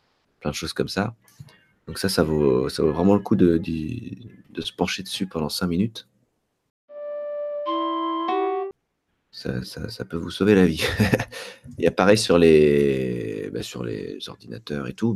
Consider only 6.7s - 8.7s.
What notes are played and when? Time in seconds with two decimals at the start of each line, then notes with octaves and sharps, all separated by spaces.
6.92 D5
7.66 E4 C6
8.28 F#4 G4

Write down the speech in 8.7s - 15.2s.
ça, peut vous sauver la vie. A pareil sur les, bah, sur les ordinateurs et tout.